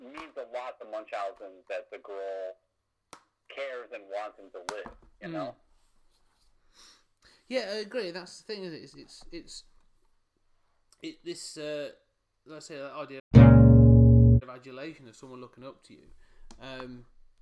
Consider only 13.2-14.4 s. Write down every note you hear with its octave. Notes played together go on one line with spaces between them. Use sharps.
C#2 A#2 C#3 G#3